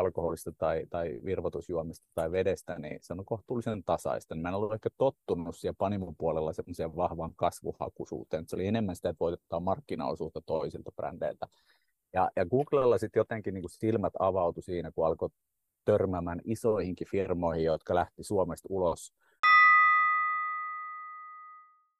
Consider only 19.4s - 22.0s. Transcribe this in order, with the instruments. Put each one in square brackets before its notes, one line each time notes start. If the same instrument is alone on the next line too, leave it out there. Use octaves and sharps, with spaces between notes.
[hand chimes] D#6 B6